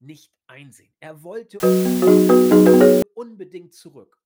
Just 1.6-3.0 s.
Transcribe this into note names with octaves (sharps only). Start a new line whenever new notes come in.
F#3 F#4 B4
B3
F#4
F#3 D#4 G#4
B3 F#4 B4
F#3 D#4 G#4
F#4 B4
B3
G#4 C#5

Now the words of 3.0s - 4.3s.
unbedingt zurück.